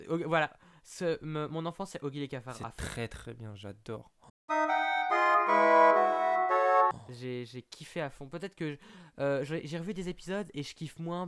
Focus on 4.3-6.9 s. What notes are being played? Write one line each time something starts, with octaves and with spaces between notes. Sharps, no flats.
D#4 E5 D#6
F#5 G5
F4 G#4 D#5 C6
G#3 E4 B4 C#6
F#4 E5
F#4 A4 C#5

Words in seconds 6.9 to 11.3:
J'ai j'ai kiffé à fond. Peut-être que euh, j'ai revu des épisodes et je kiffe moins.